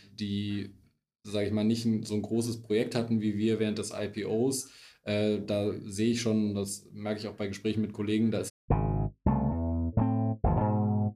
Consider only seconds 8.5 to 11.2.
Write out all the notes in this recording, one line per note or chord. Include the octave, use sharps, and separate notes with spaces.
G#1 C#3
C2 C#3 A3
E2
A2 G3 C4
G1 D#2 F3
G#2 B2